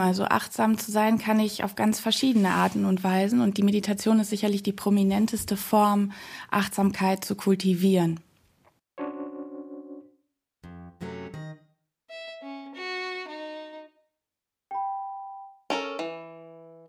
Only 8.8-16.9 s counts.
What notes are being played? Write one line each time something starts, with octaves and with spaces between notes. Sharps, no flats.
C#4 D4 F#4 C5 C#5
F2
F#2 C3 F#3 A3 C#4
D#3 D#5
E5
C#4
F#4
D#4
G5 B5
C#4 A4 A#4 D7
E3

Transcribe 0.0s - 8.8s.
Also achtsam zu sein kann ich auf ganz verschiedene Arten und Weisen. Und die Meditation ist sicherlich die prominenteste Form, Achtsamkeit zu kultivieren.